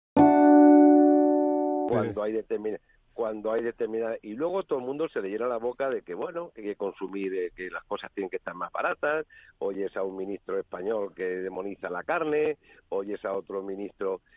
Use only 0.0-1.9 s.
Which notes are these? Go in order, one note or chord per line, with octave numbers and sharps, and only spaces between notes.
D4 F#4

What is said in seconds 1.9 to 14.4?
Cuando hay determina- cuando hay determinada y luego todo el mundo se le llena la boca de que bueno hay que consumir eh, que las cosas tienen que estar más baratas oyes a un ministro español que demoniza la carne oyes a otro ministro